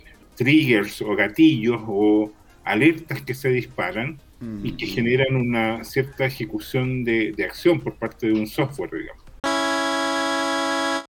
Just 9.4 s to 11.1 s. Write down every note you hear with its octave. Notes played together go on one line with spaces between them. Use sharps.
C#4 E4 G#6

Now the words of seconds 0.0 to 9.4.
triggers o gatillos o alertas que se disparan y que generan una cierta ejecución de, acción por parte de un software, digamos,